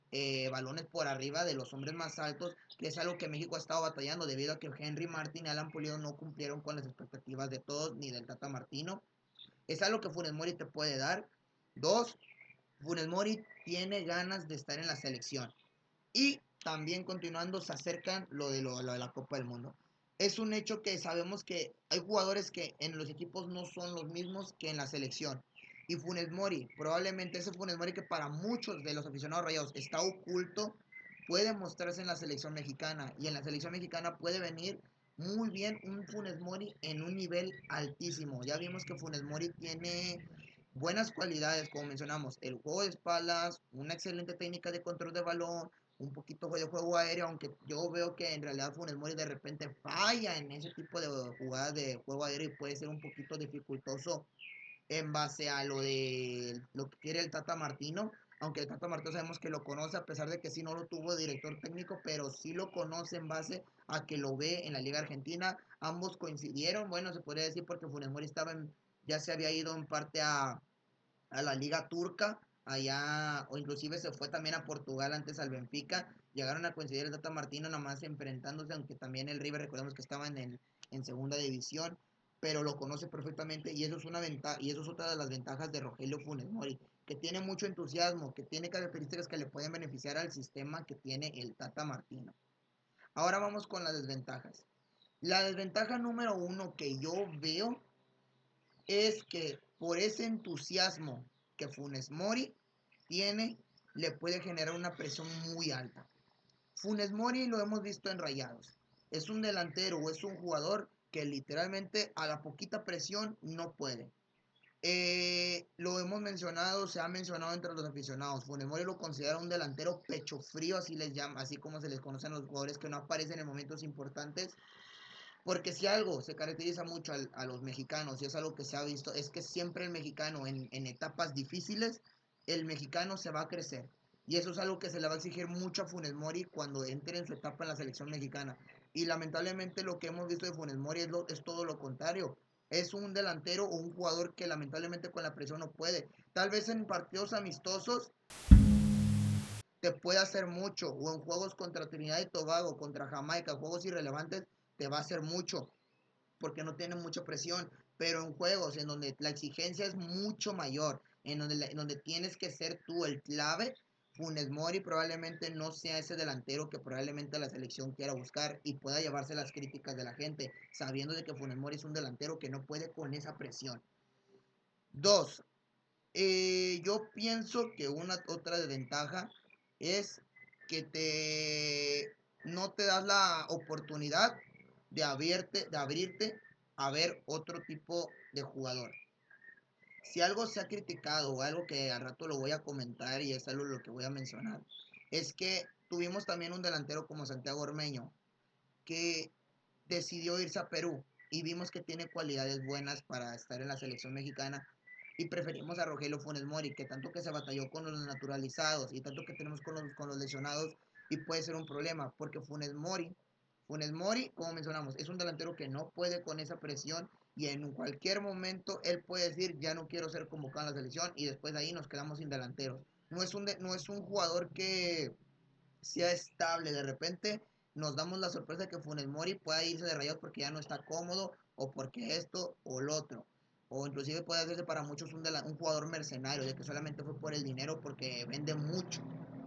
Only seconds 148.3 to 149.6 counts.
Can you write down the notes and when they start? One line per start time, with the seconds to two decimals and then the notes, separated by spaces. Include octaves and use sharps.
148.51 G#2 D3